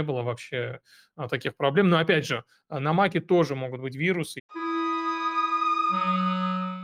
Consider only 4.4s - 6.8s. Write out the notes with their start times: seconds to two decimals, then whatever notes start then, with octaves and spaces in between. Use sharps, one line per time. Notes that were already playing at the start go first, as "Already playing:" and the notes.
4.56 E4 D#6
5.91 F#3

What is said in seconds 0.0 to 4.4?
было вообще а, таких проблем. Но опять же, а, на Маке тоже могут быть вирусы,